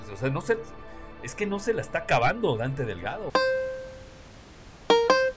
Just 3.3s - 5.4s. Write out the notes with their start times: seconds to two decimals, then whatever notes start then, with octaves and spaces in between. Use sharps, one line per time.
3.35 C5
4.90 A#4
5.10 C5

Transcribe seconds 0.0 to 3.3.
O sea, no se. Es que no se la está acabando Dante Delgado.